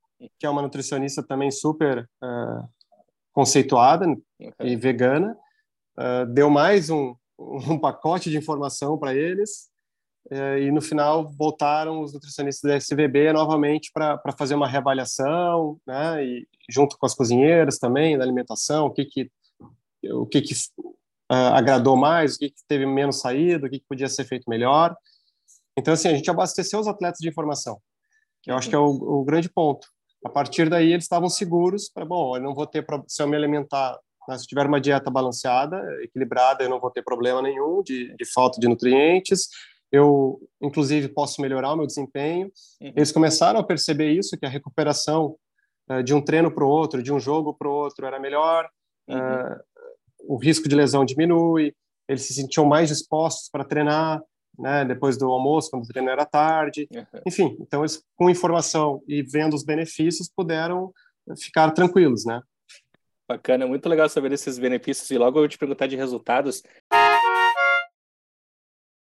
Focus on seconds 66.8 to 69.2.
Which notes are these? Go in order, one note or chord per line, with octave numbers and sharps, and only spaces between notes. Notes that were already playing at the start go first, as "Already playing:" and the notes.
F4 G#4 A#5
A#5
F#4 A#4
A#5
C#5 F5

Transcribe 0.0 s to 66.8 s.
que é uma nutricionista também super uh, conceituada okay. e vegana, uh, deu mais um, um pacote de informação para eles, uh, e no final voltaram os nutricionistas da SVB novamente para fazer uma reavaliação, né, e junto com as cozinheiras também, da alimentação, o que que, o que, que agradou mais, o que, que teve menos saído, o que, que podia ser feito melhor. Então, assim, a gente abasteceu os atletas de informação, eu acho que é o, o grande ponto. A partir daí, eles estavam seguros para, bom, eu não vou ter, se eu me alimentar, né, se tiver uma dieta balanceada, equilibrada, eu não vou ter problema nenhum de, de falta de nutrientes, eu, inclusive, posso melhorar o meu desempenho. Uhum. Eles começaram a perceber isso, que a recuperação uh, de um treino para o outro, de um jogo para o outro, era melhor, uhum. uh, o risco de lesão diminui, eles se sentiam mais dispostos para treinar, né, depois do almoço, quando o treino era tarde. Uhum. Enfim, então eles, com informação e vendo os benefícios, puderam ficar tranquilos, né? Bacana, muito legal saber esses benefícios e logo eu vou te perguntar de resultados,